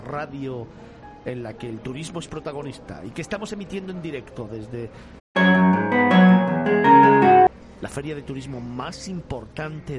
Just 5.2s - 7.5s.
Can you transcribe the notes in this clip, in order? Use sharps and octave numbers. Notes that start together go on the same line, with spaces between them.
F#2 C#5
F#2
G#2
B3
F#3 C#5
A#2
E2
G#3
C#3 A#4
G#3
G#2 F#4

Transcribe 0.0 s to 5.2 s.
radio en la que el turismo es protagonista y que estamos emitiendo en directo desde